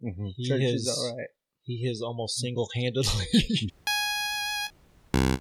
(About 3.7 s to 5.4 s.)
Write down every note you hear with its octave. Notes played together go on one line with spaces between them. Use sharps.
G#5
C2